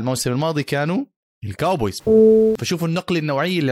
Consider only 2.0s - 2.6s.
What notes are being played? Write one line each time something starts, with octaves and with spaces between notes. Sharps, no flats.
A3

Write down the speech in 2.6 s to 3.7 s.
فشوفوا النقله النوعيه اللي